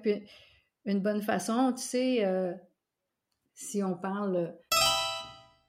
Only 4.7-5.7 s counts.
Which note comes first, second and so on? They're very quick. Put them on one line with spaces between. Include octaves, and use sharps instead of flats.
E5 D#6 G5 B5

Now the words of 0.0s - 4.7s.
Puis une bonne façon, tu sais, euh, si on parle